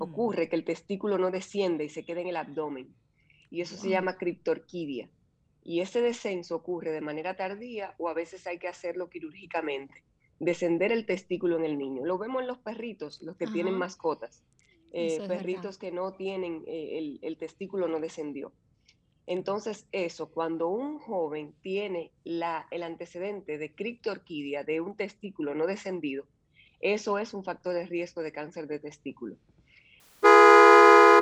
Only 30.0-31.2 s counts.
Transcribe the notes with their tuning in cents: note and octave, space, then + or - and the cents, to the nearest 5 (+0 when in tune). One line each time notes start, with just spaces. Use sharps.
F4 -35 G#4 +0 B4 -40